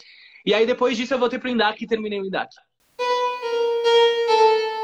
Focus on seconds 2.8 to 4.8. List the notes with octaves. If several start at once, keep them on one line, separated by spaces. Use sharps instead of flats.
B4
A#4
A#4
A4